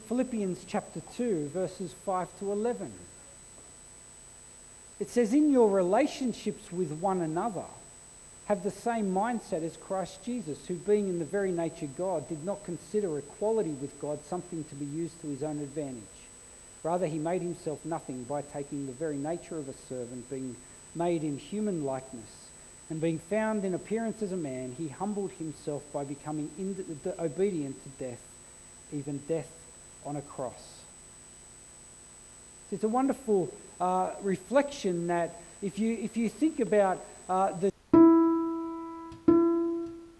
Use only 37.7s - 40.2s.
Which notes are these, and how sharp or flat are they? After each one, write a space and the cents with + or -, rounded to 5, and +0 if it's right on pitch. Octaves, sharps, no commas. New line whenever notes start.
E4 +0
E4 +35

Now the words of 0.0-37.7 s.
Philippians chapter 2, verses 5 to 11. It says, In your relationships with one another, have the same mindset as Christ Jesus, who, being in the very nature God, did not consider equality with God something to be used to his own advantage. Rather, he made himself nothing by taking the very nature of a servant, being made in human likeness. And being found in appearance as a man, he humbled himself by becoming obedient to death, even death on a cross. It's a wonderful uh, reflection that if you, if you think about uh, the